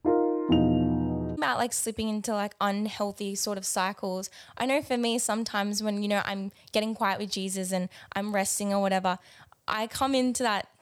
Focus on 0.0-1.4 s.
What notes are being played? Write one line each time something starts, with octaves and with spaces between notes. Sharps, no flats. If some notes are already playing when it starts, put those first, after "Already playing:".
D#4 F4 A#4
E2 B2 F3 D#4 F7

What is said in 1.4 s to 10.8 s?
about like slipping into like unhealthy sort of cycles, I know for me sometimes when, you know, I'm getting quiet with Jesus and I'm resting or whatever, I come into that